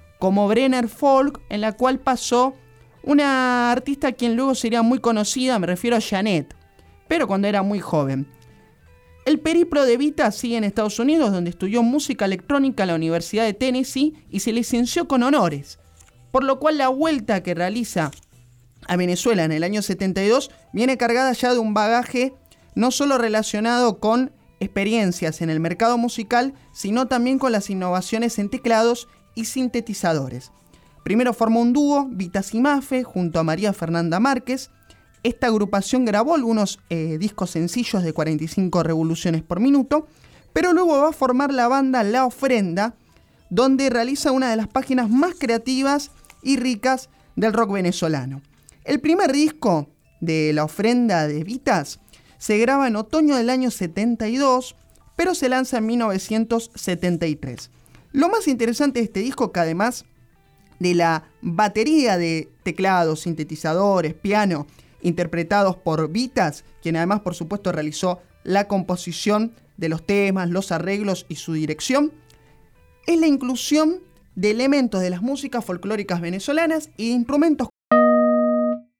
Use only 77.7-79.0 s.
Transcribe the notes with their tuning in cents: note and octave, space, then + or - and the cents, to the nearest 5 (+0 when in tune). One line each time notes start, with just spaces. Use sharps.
A#3 +45 D#5 +0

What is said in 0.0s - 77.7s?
como Brenner Folk, en la cual pasó una artista quien luego sería muy conocida, me refiero a Janet, pero cuando era muy joven. El periplo de Vita sigue en Estados Unidos, donde estudió música electrónica en la Universidad de Tennessee y se licenció con honores, por lo cual la vuelta que realiza a Venezuela en el año 72 viene cargada ya de un bagaje no solo relacionado con experiencias en el mercado musical, sino también con las innovaciones en teclados y sintetizadores. Primero formó un dúo, Vita Simafe, junto a María Fernanda Márquez. Esta agrupación grabó algunos eh, discos sencillos de 45 revoluciones por minuto, pero luego va a formar la banda La Ofrenda, donde realiza una de las páginas más creativas y ricas del rock venezolano. El primer disco de La Ofrenda de Vitas se graba en otoño del año 72, pero se lanza en 1973. Lo más interesante de este disco, que además de la batería de teclados, sintetizadores, piano, interpretados por Vitas, quien además por supuesto realizó la composición de los temas, los arreglos y su dirección, es la inclusión de elementos de las músicas folclóricas venezolanas y de instrumentos